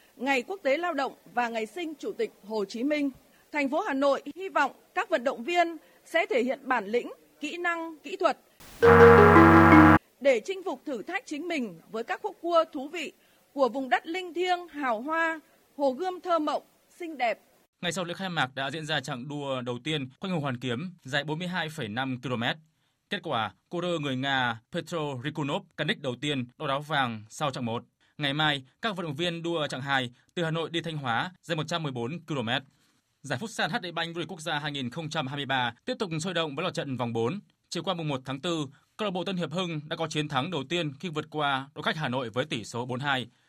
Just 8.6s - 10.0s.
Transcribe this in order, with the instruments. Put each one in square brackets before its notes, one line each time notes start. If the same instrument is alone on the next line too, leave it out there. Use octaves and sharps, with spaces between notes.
[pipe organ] F#2 E3 A#3 [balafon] A#4
[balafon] A#4
G#4
E4
E4
D#4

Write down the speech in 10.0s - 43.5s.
để chinh phục thử thách chính mình với các khúc cua thú vị của vùng đất linh thiêng, hào hoa, hồ gươm thơ mộng, xinh đẹp. Ngày sau lễ khai mạc đã diễn ra chặng đua đầu tiên quanh Hồ Hoàn Kiếm dài 42,5 km. Kết quả, cô đơ người Nga Petro Rikunov cán đích đầu tiên đo đáo vàng sau chặng 1. Ngày mai, các vận động viên đua chặng 2 từ Hà Nội đi Thanh Hóa dài 114 km. Giải Phúc San HD Bank vô địch quốc gia 2023 tiếp tục sôi động với loạt trận vòng 4. Chiều qua mùng 1 tháng 4, câu lạc bộ Tân Hiệp Hưng đã có chiến thắng đầu tiên khi vượt qua đội khách Hà Nội với tỷ số 4-2.